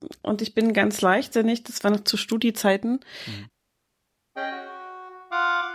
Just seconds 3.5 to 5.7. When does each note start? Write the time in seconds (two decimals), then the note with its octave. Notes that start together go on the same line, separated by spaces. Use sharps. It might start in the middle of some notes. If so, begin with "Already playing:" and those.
4.36 C#4 G#4 D#5 G5
4.52 F#4
5.31 F4 F5 F#5 D6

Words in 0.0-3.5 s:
und ich bin ganz leichtsinnig, das war noch zu Studiezeiten, mhm.